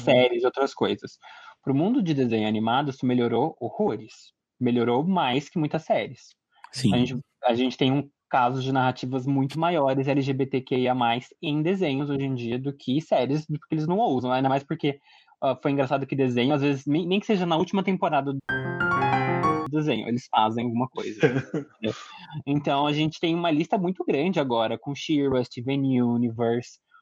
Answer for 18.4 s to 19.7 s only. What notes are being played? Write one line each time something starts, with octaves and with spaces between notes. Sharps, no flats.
C3 G6
F3
F3 F6
C#6
C3
G#5
C3 G5
F3
D#3 C#6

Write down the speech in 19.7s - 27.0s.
desenho, eles fazem alguma coisa. então a gente tem uma lista muito grande agora, com Shira, Steven Universe,